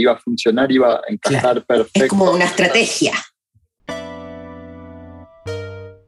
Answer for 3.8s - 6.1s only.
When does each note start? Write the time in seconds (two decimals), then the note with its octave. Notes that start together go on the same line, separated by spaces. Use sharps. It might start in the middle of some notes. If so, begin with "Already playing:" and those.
3.89 F2 B3 D4 E5 B5 D6
5.46 G2 A#4 D#5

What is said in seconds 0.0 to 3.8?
iba a funcionar, iba a encajar perfecto. Es como una estrategia.